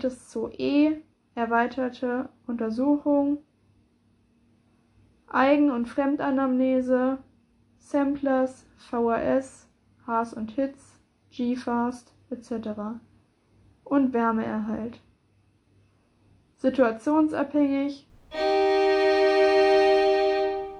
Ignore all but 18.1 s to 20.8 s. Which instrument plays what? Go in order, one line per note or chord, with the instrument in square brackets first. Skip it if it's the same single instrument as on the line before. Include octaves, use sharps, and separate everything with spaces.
[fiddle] D#4 G4